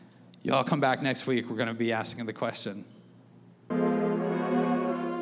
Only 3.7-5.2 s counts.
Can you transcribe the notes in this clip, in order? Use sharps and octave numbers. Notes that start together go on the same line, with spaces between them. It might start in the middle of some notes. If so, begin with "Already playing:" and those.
Already playing: F3 G#3 B3 F4 A4
F3 G#3 B3 F#4 C#5
F4